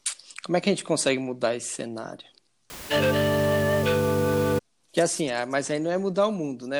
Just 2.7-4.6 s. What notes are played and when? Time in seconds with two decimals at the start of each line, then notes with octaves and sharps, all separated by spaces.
2.91 G2 D3 A3 D4 G4 D5
3.01 C5
3.12 D5
3.84 B4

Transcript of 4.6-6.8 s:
Que assim, ah, mas aí não é mudar o mundo, né?